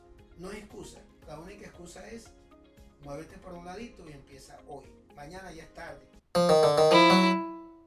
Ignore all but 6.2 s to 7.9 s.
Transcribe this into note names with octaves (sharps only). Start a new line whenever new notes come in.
F3
D#3
D3
D#3
F3 E4
F#3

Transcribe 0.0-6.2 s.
no es excusa. La única excusa es muévete por un ladito y empieza hoy. Mañana ya es tarde.